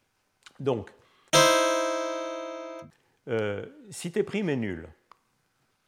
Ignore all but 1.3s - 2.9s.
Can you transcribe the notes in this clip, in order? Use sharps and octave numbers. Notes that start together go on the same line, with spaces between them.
D#4 E4 C5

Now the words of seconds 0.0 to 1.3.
Donc,